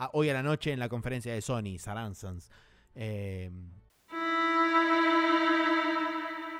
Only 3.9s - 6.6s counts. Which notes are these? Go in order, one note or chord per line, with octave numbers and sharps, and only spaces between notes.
D#4 E4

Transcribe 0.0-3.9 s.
hoy a la noche en la conferencia de Sony, Saransans. Em,